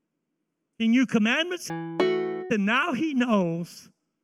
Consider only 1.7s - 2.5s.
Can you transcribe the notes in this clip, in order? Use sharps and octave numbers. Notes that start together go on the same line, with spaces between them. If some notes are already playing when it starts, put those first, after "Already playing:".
Already playing: E3
A3 F#4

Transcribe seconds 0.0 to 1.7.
He knew commandments,